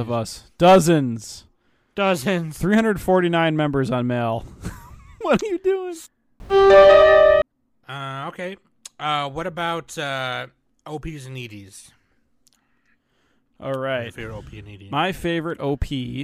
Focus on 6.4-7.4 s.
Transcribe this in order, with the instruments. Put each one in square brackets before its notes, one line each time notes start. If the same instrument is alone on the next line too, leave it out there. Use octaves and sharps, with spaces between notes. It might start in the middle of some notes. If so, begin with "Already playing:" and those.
[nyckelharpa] G4
[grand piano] D5
D#5